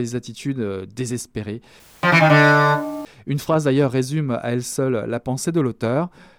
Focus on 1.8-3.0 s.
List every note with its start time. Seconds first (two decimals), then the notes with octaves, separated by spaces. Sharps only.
2.03 F3
2.12 E3
2.21 D#3
2.30 D3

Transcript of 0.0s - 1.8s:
les attitudes euh, désespérées.